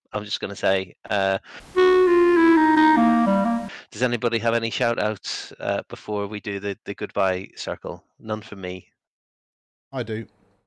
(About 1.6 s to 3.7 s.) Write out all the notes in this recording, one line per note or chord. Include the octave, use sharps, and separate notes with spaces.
F#4
F4
E4
D#4
D#4
A#3
G3
A#3